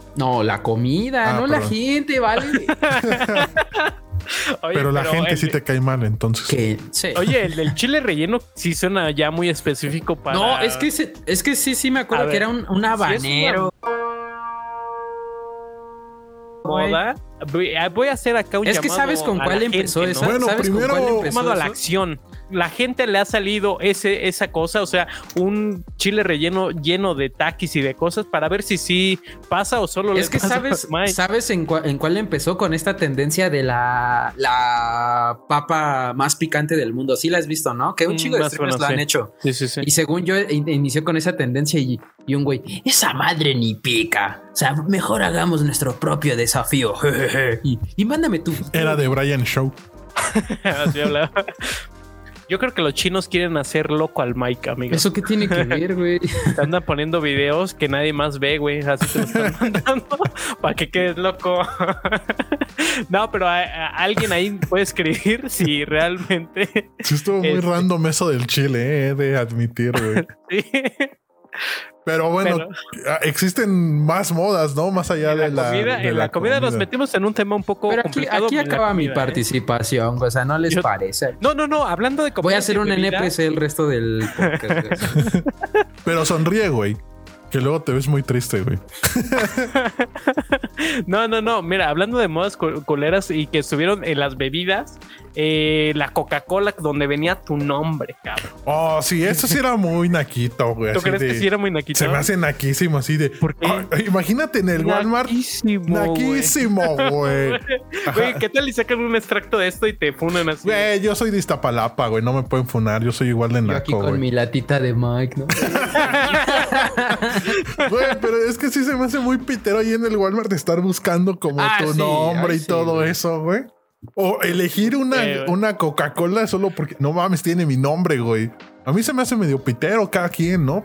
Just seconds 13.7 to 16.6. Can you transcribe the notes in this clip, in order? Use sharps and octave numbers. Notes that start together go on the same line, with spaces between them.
A#3 D6